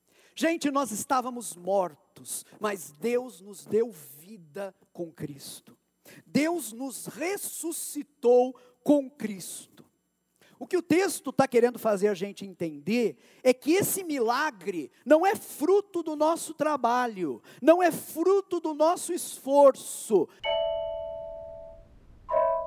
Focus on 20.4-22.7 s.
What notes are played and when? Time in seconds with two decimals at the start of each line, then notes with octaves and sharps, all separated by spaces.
20.44 D5 E5 A5 C#7 F#7
22.29 C#5 D#5 E5 B5 C6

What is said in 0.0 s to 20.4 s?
Gente, nós estávamos mortos, mas Deus nos deu vida com Cristo. Deus nos ressuscitou com Cristo. O que o texto está querendo fazer a gente entender é que esse milagre não é fruto do nosso trabalho, não é fruto do nosso esforço.